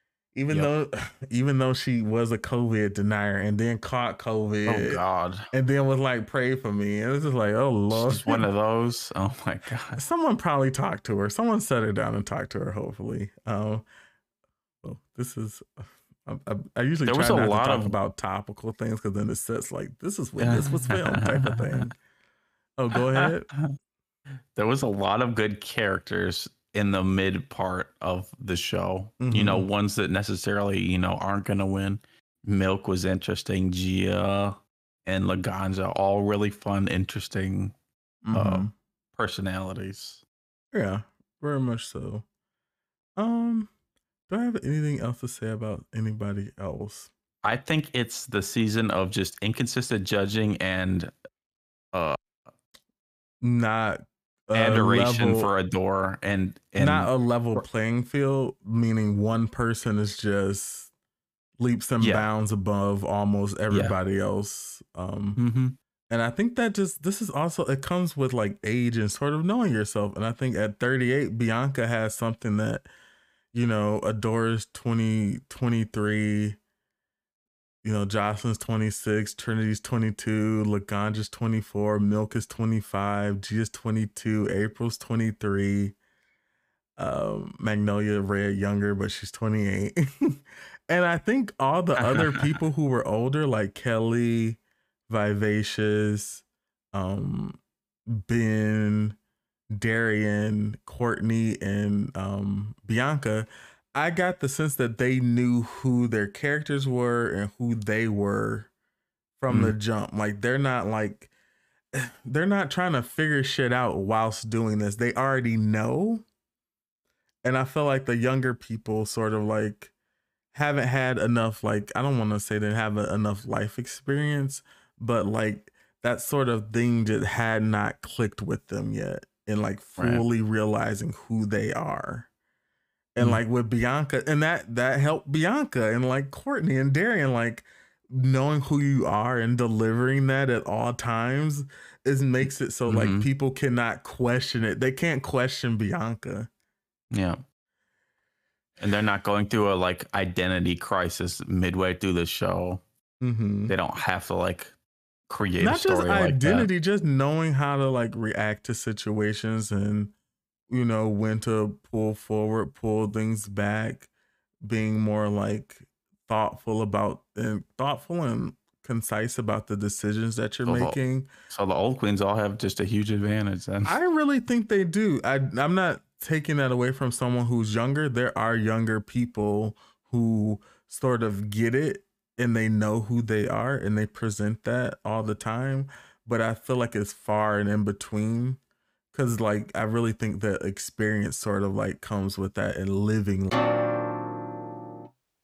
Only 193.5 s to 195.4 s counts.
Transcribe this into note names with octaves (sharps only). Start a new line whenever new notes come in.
A#2 D#3 F#3 C4 D4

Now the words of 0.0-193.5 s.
even Yep. though even though she was a COVID denier and then caught COVID Oh God. and then was like, pray for me. And it's just like, oh Lord. She's one of those. Oh my God. Someone probably talked to her. Someone set her down and talked to her. Hopefully. Um. Well, this is. I, I, I usually There try was a not lot to talk of- about topical things because then it sets like this is when this was filmed type of thing. Oh, go ahead. There was a lot of good characters in the mid part of the show. You know, Mm-hmm. ones that necessarily, you know, aren't going to win. Milk was interesting. Gia and Laganja, all really fun, interesting Mhm. personalities. Yeah, very much so. Um, do I have anything else to say about anybody else? I think it's the season of just inconsistent judging and uh Not adoration level- for Adore and, and not a level playing field, meaning one person is just leaps and Yeah. bounds above almost everybody else. Um, Mm-hmm. and I think that just this is also it comes with like age and sort of knowing yourself. And I think at 38, Bianca has something that, you know, Adore's 20, 23, you know, Joslyn's 26, Trinity's 22, Laganja's 24, Milk is 25, Gia's 22, April's 23. Um, Magnolia Red younger, but she's 28. and I think all the other people who were older, like Kelly, Vivacious, um, Ben, Darienne, Courtney, and um, Bianca, I got the sense that they knew who their characters were and who they were from the jump. Like they're not like they're not trying to figure shit out whilst doing this. They already know. And I feel like the younger people sort of like haven't had enough like I don't want to say they have enough life experience, but like that sort of thing just had not clicked with them yet and like Right. fully realizing who they are. And Mhm. like with Bianca, and that that helped Bianca and like Courtney and Darienne, like knowing who you are and delivering that at all times is makes it so like Mhm. people cannot question it. They can't question Bianca. Yeah. And they're not going through a like identity crisis midway through the show. Mm-hmm. They don't have to like create Not a story just like identity, just knowing how to like react to situations and you know when to pull forward, pull things back, being more like thoughtful about and thoughtful and concise about the decisions that you're Oh, making. So the old queens all have just a huge advantage then. I really think they do. I I'm not taking that away from someone who's younger. There are younger people who sort of get it and they know who they are and they present that all the time. But I feel like it's far and in between. Cause like I really think that experience sort of like comes with that and living